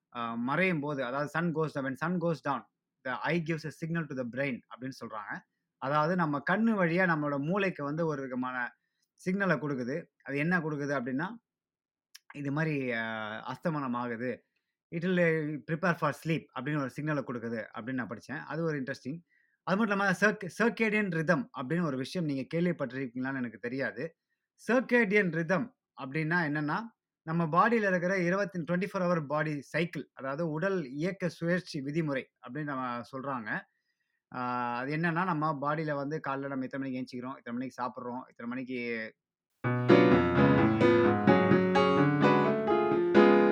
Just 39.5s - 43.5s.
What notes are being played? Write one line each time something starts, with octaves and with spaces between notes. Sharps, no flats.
B2
F#3 B3 D4 F4
F2
C#3 G#3 B3
A2
F3 B3
G#2
F#3 C#4 G#4
F#3
C#4 G#4
D3
G#3 D4 F#4 B4
A3
F4 G#4
F3
G#3 B3 F4 G#4